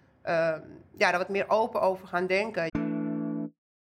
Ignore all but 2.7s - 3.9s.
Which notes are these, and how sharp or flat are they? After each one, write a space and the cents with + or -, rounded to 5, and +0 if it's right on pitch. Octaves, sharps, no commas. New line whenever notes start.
E3 +0 A3 +15 D4 -25